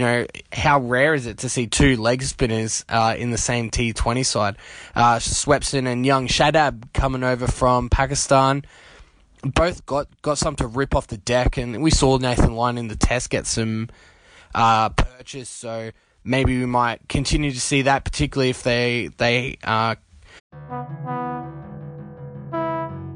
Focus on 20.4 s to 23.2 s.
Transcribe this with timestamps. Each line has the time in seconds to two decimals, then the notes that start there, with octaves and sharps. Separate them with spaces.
20.52 D2
20.70 C#3 B3
20.89 E3
21.07 C#3 B3
21.25 D2
21.43 D2
21.62 E1
21.80 E1
21.98 E1
22.17 C#3
22.35 E1
22.52 E1 E4
22.72 E3
22.89 F#2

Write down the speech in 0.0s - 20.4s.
know, how rare is it to see two leg spinners uh, in the same T20 side. Uh, Swepson and young Shadab coming over from Pakistan. Both got, got some to rip off the deck, and we saw Nathan Lyon in the test get some uh, purchase. So maybe we might continue to see that, particularly if they they uh,